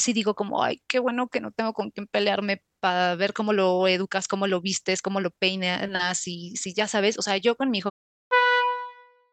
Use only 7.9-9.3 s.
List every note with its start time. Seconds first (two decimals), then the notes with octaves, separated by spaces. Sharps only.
8.33 B4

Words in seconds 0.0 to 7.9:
sí digo como, ay, qué bueno que no tengo con quién pelearme para ver cómo lo educas, cómo lo vistes, cómo lo peinas y si ya sabes, o sea, yo con mi hijo